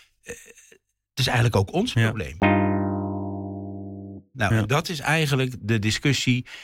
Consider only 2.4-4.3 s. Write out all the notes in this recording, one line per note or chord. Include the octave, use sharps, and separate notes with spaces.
G2 D#4 F4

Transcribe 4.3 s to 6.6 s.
Nou, dat is eigenlijk de discussie